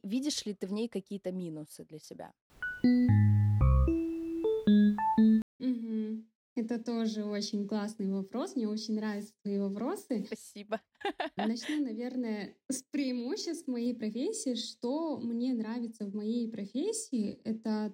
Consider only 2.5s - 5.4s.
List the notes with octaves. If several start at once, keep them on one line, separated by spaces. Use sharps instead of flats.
F#6
B3
G#2
C2
E4
A4
G#3
A5
A3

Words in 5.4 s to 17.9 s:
Угу. Это тоже очень классный вопрос. Мне очень нравятся твои вопросы. Спасибо. Начну, наверное, с преимуществ моей профессии. Что мне нравится в моей профессии, это